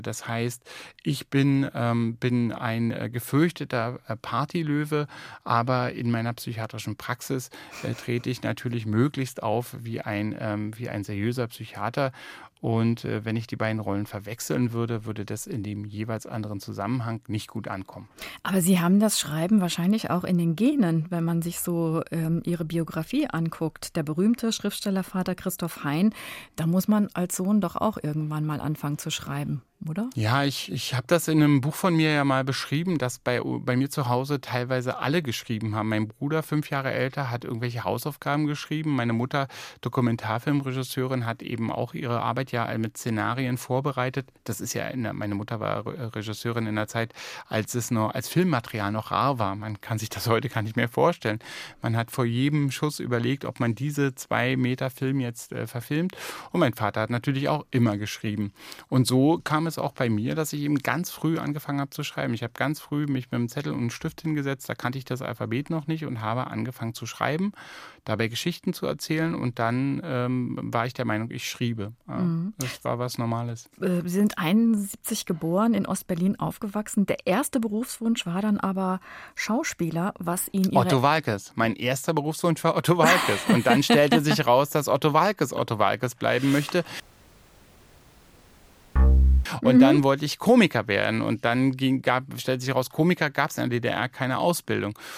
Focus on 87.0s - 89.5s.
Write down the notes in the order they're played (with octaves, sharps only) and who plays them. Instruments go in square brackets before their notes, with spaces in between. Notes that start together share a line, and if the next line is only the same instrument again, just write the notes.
[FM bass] C2